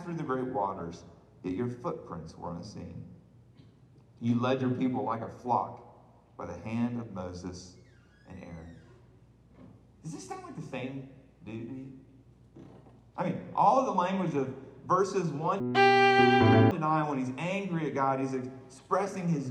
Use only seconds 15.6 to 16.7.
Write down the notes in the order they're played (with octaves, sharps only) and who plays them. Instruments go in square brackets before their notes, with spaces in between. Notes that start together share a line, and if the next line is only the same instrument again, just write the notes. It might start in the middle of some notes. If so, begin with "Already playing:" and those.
Already playing: [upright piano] B2
[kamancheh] G4
[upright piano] B2
A2
A2